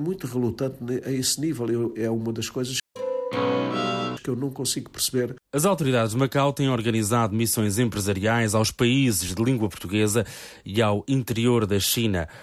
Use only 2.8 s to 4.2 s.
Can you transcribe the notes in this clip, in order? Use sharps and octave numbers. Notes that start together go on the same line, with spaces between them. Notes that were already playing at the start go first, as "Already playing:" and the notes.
C4 D4 B4
B1 G#2 C#4 B4
G3 E5 F5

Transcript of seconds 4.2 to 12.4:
que eu não consigo perceber. As autoridades de Macau têm organizado missões empresariais aos países de língua portuguesa e ao interior da China.